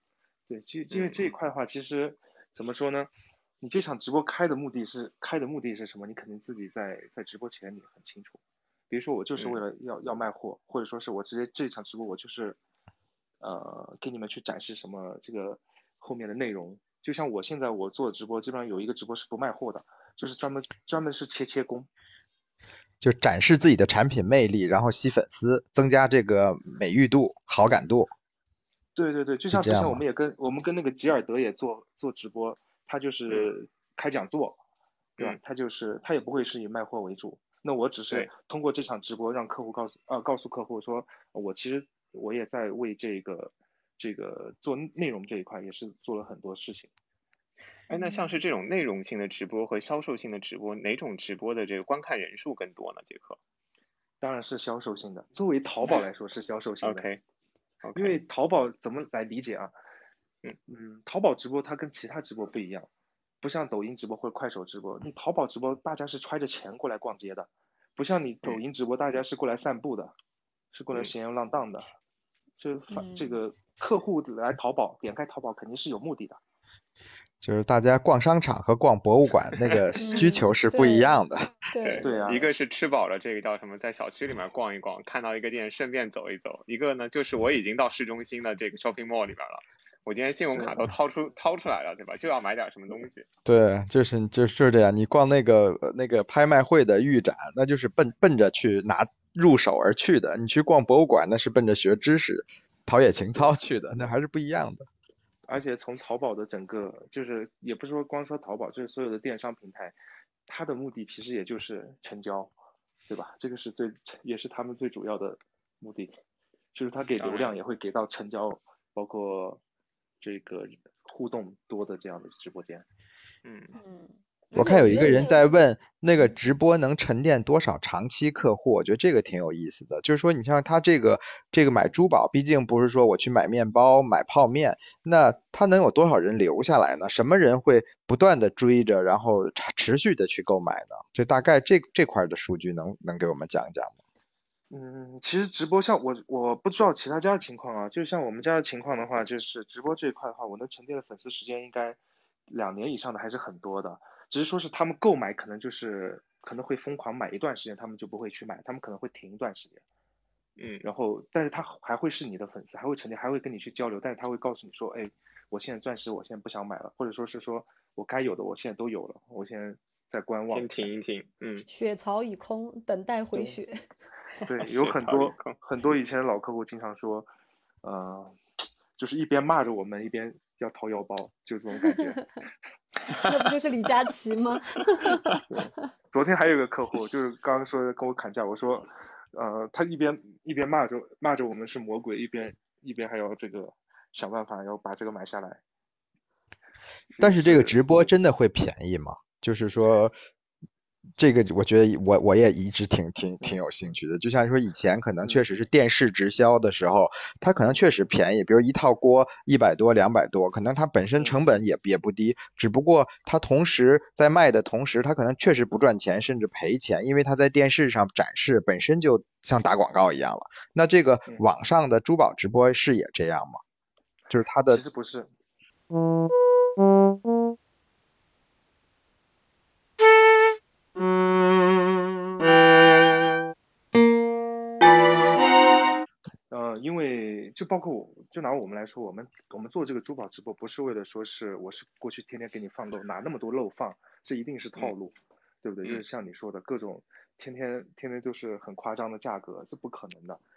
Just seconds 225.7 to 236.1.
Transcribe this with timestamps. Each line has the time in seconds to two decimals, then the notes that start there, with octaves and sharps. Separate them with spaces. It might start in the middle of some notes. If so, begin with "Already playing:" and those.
225.92 E3
226.30 B4
226.78 G3
227.26 A#3
229.99 A4
230.98 F#3
232.41 E3 G5
233.95 A#3
234.81 E3 F4 D5 G#5 B5 A6
235.39 C4 D#4 C5 F#5 A#5